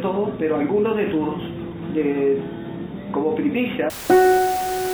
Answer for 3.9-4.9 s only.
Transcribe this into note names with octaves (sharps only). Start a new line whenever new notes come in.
F#4